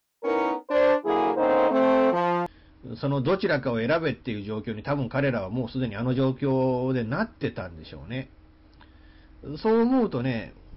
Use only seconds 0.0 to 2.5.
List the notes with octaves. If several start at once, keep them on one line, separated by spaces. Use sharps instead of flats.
B3 C#4 D#4 E4 A#4
D4 C5
D3 F#3 A#3 E4 G#4
D3 A#3 C4 C#4 D#4 C5
A3 C4
F3